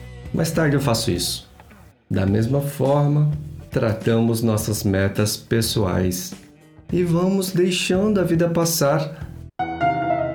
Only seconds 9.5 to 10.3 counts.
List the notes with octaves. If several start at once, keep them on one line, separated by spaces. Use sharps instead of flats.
E2 F#5
C3 D#3 F5
E2 F5
E5
D#5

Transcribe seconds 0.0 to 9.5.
Mais tarde eu faço isso. Da mesma forma, tratamos nossas metas pessoais e vamos deixando a vida passar,